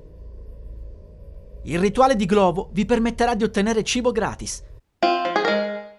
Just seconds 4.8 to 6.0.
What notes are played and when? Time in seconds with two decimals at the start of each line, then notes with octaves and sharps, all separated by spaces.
5.03 C4 F4
5.25 F3
5.36 G#4
5.45 A#4
5.48 G#3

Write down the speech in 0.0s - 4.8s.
Il rituale di Glovo vi permetterà di ottenere cibo gratis.